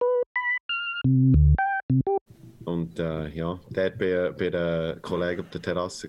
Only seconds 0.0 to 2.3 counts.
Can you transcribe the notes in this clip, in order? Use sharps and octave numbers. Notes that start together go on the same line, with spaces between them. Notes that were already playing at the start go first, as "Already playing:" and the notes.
B4
B5
F6
C3
D2
G5
C3
G4